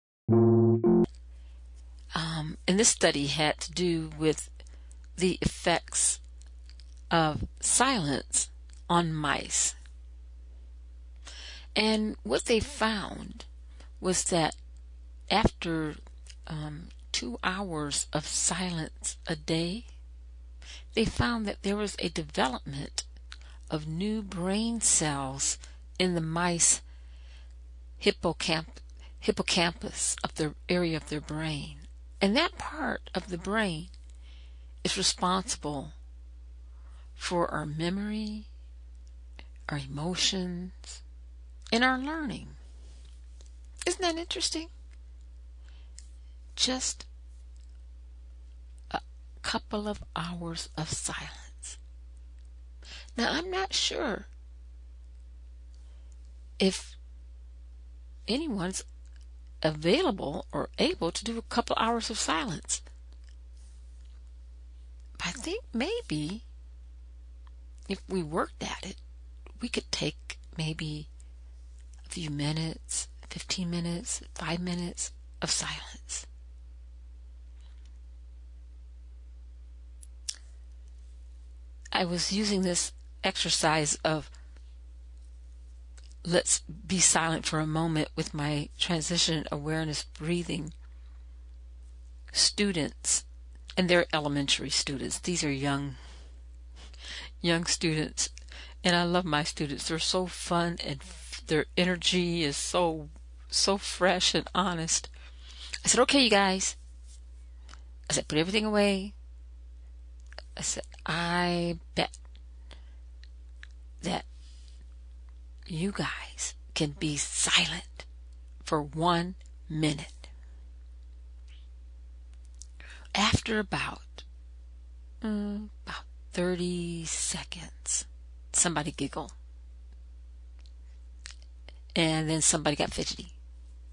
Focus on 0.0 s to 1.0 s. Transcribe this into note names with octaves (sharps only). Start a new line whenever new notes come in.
A2 A3 F4
F3 A3 F4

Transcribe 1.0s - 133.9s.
Um, and this study had to do with the effects of silence on mice. And what they found was that after um, two hours of silence a day, they found that there was a development of new brain cells in the mice hippocamp- hippocampus of the area of their brain. And that part of the brain is responsible for our memory, our emotions, and our learning. Isn't that interesting? Just a couple of hours of silence. Now, I'm not sure if anyone's available or able to do a couple hours of silence. I think maybe if we worked at it, we could take maybe a few minutes, 15 minutes, 5 minutes of silence. I was using this exercise of let's be silent for a moment with my transition awareness breathing students and they're elementary students these are young young students, and I love my students. They're so fun and their energy is so so fresh and honest. I said, "Okay, you guys." I said, "Put everything away." I said, "I bet that you guys can be silent for one minute." After about mm, about 30 seconds. Somebody giggle. And then somebody got fidgety.